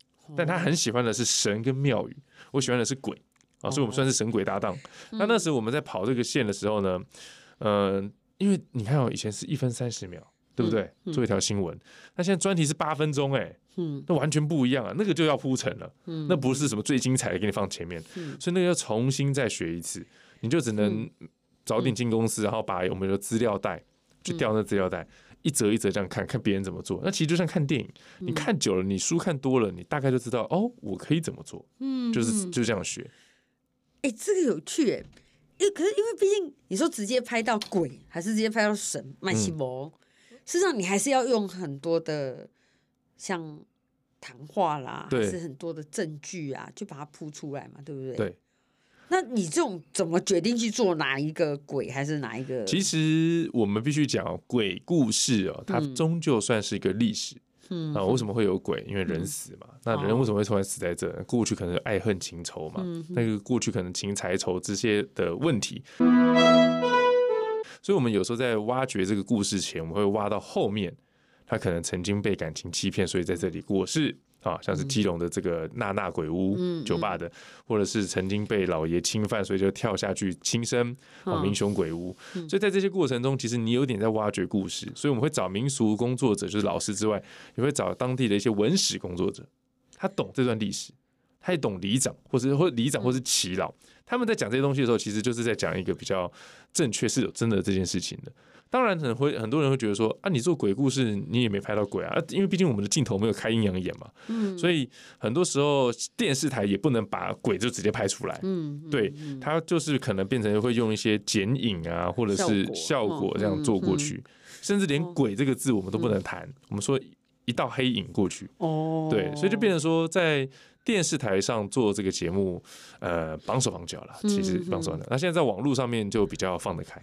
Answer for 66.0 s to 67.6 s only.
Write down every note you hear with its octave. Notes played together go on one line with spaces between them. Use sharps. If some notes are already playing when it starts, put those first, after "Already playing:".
Already playing: E3 B3 E4
E5
B4
A4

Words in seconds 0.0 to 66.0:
嗯、但他很喜欢的是神跟庙宇，我喜欢的是鬼啊，所以我们算是神鬼搭档。嗯、那那时候我们在跑这个线的时候呢，嗯、呃，因为你看哦，以前是一分三十秒，对不对？嗯、做一条新闻，那现在专题是八分钟，哎，嗯，那完全不一样啊，那个就要铺陈了，嗯，那不是什么最精彩的给你放前面，嗯、所以那个要重新再学一次，你就只能。早点进公司，然后把我们的资料袋去调那资料袋，一折一折这样看看别人怎么做。那其实就像看电影，你看久了，你书看多了，你大概就知道哦，我可以怎么做。嗯，就是就这样学。哎，这个有趣哎，因为可是因为毕竟你说直接拍到鬼，还是直接拍到神，麦西摩，事实上你还是要用很多的像谈话啦，还是很多的证据啊，就把它铺出来嘛，对不对？对。那你这种怎么决定去做哪一个鬼，还是哪一个？其实我们必须讲鬼故事哦，它终究算是一个历史。嗯啊，为什么会有鬼？因为人死嘛。嗯、那人为什么会突然死在这？哦、过去可能爱恨情仇嘛。那个过去可能情财仇这些的问题，